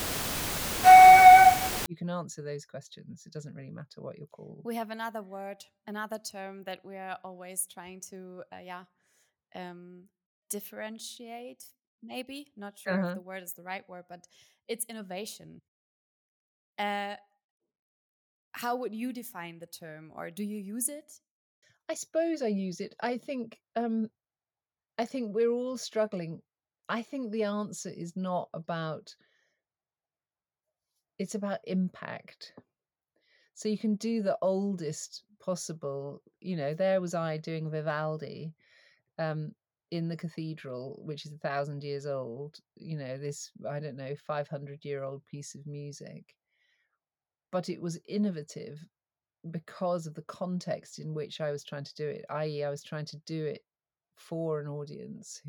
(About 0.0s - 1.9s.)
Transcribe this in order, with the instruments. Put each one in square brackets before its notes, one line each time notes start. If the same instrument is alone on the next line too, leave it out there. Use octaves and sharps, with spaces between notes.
[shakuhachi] F#5